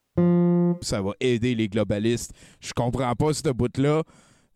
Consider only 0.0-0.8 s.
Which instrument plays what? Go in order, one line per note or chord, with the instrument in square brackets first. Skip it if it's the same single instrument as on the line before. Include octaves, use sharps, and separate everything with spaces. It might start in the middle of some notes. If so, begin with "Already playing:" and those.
[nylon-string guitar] F3